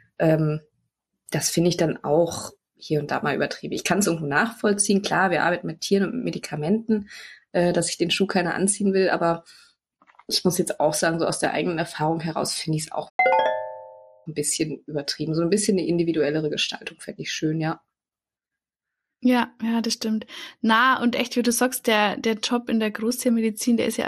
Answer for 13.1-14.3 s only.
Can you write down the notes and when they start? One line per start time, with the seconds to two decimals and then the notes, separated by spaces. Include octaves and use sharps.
13.19 F#5
13.26 C5
13.32 A5
13.39 D5
13.46 D#5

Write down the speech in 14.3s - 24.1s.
ein bisschen übertrieben. So ein bisschen eine individuellere Gestaltung fände ich schön, ja. Ja, ja, das stimmt. Na, und echt, wie du sagst, der, der Job in der Großtiermedizin, der ist ja